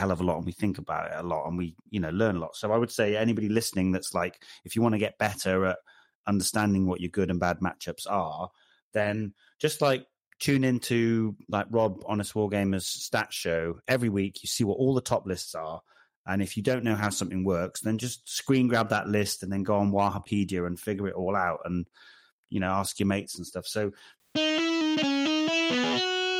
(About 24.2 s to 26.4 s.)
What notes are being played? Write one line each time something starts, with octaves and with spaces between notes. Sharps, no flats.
D#4
E4
D#4
D#4
C#4
D#4
E4
B3
G#4
F#4